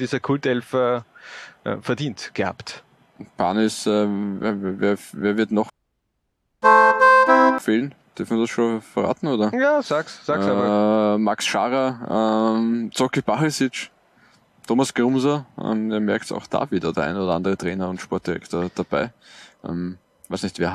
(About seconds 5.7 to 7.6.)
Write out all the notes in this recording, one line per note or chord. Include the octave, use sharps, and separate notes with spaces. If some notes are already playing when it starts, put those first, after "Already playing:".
A3 C5
C5
C4 E4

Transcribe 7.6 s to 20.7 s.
fehlen? Dürfen wir das schon verraten, oder? Ja, sag's, sag's äh, einfach. Max Scharer, ähm, Zocki Bachisic, Thomas Grumser, ähm, ihr merkt auch da wieder der ein oder andere Trainer und Sportdirektor dabei. Ähm, weiß nicht, wer